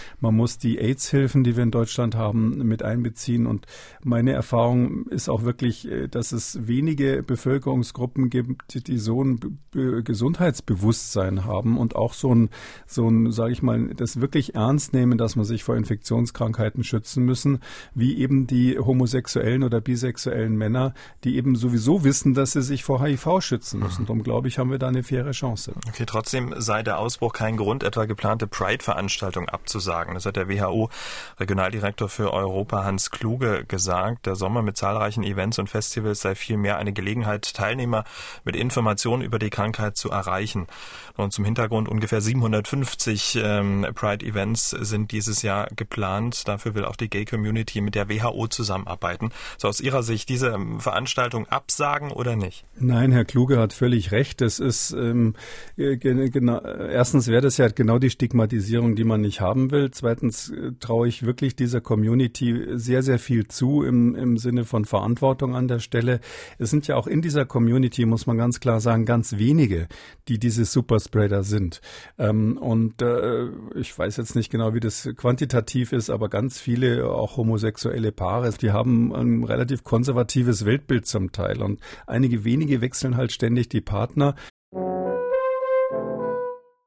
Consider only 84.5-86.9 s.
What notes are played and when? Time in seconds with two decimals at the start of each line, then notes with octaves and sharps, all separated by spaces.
84.73 F2 C#3 F#3
85.02 B4
85.31 C5
85.61 C5
85.89 D2 C3 E3 A3 C5
86.18 B4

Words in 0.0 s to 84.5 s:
Man muss die AIDS-Hilfen, die wir in Deutschland haben, mit einbeziehen. Und meine Erfahrung ist auch wirklich, dass es wenige Bevölkerungsgruppen gibt, die so ein Gesundheitsbewusstsein haben und auch so ein, so ein, sage ich mal, das wirklich ernst nehmen, dass man sich vor Infektionskrankheiten schützen müssen, wie eben die homosexuellen oder bisexuellen Männer, die eben sowieso wissen, dass sie sich vor HIV schützen müssen. Mhm. Darum glaube ich, haben wir da eine faire Chance. Okay, trotzdem sei der Ausbruch kein Grund, etwa geplante Pride-Veranstaltung abzusagen. Das hat der WHO-Regionaldirektor für Europa Hans Kluge gesagt. Der Sommer mit zahlreichen Events und Festivals sei vielmehr eine Gelegenheit, Teilnehmer mit Informationen über die Krankheit zu erreichen. Und zum Hintergrund ungefähr 750 ähm, Pride-Events sind dieses Jahr geplant. Dafür will auch die Gay-Community mit der WHO zusammenarbeiten. So aus Ihrer Sicht diese ähm, Veranstaltung absagen oder nicht? Nein, Herr Kluge hat völlig recht. Das ist ähm, genau, erstens wäre das ja genau die Stigmatisierung, die man nicht haben will. Zweitens äh, traue ich wirklich dieser Community sehr, sehr viel zu im, im Sinne von Verantwortung an der Stelle. Es sind ja auch in dieser Community, muss man ganz klar sagen, ganz wenige, die diese Superspreader sind. Ähm, und äh, ich weiß jetzt nicht genau, wie das quantitativ ist, aber ganz viele auch homosexuelle Paare, die haben ein relativ konservatives Weltbild zum Teil. Und einige wenige wechseln halt ständig die Partner